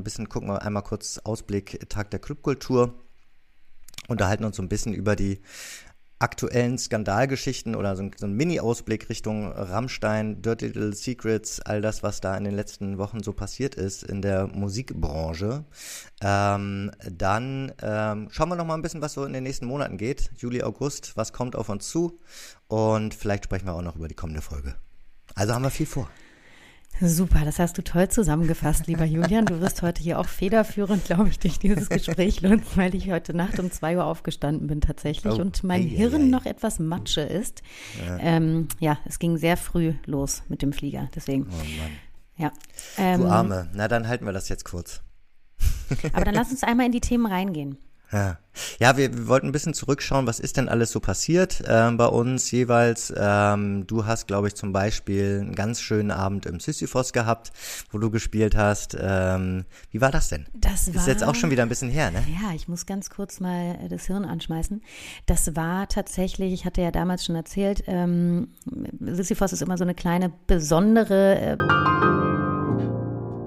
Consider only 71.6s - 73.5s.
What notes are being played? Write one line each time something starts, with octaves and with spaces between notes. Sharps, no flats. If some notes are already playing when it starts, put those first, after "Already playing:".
Already playing: G1 F2 D3 G3 D#6 G6
D6 F6
C6 D#6
G1 F2 D3 G3 D#6 G6
A#1 A#2 G3 C4